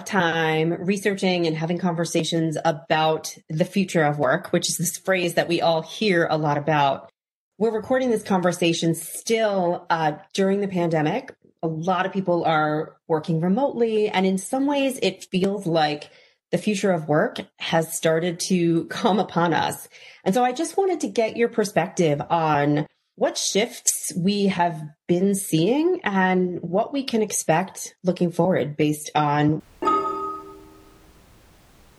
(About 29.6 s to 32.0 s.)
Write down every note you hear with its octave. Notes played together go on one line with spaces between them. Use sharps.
D#4 G4 A5 D#6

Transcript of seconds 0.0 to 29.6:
time researching and having conversations about the future of work, which is this phrase that we all hear a lot about. We're recording this conversation still uh, during the pandemic. A lot of people are working remotely, and in some ways, it feels like the future of work has started to come upon us. And so I just wanted to get your perspective on what shifts we have been seeing and what we can expect looking forward based on